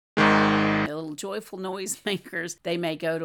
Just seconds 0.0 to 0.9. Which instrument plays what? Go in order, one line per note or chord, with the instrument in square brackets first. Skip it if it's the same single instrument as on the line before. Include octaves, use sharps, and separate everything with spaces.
[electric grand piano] G#1 G#2 D#3 G#3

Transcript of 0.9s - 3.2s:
the little joyful noise makers, they may go to